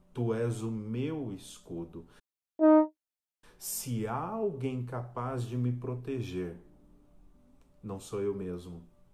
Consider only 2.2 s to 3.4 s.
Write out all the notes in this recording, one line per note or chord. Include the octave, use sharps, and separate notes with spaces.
D#4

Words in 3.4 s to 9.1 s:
Se há alguém capaz de me proteger, não sou eu mesmo,